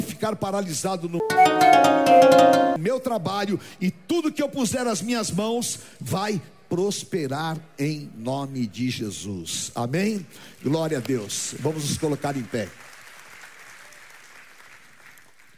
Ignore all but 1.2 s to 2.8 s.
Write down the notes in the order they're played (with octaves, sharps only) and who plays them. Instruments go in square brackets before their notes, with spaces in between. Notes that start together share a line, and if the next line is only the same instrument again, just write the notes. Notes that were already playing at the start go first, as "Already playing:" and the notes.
Already playing: [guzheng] A4
F#4
[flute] F#5
[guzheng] D#4
[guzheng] F4 [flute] F#5
[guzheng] C#4
D#4
[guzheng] C4 [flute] F5
[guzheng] C#4
F4
D#4
F4